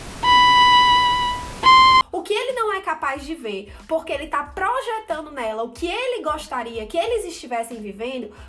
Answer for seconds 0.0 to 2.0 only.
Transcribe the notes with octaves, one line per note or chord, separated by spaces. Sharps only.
B5
C6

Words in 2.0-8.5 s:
O que ele não é capaz de ver, porque ele tá projetando nela o que ele gostaria que eles estivessem vivendo.